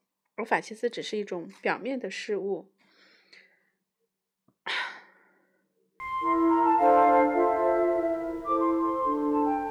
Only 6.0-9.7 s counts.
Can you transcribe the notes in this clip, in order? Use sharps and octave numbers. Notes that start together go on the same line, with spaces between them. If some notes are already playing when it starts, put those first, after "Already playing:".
Already playing: C6
E4 A#4
A#5
A5
D4 A4 C5 F5
F4 A4 C5 E5
E4 A#4
E4 A4 C5 D6
C6
C6
D4 A4 C5
A5
G5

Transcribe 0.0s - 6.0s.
而法西斯只是一种表面的事物。”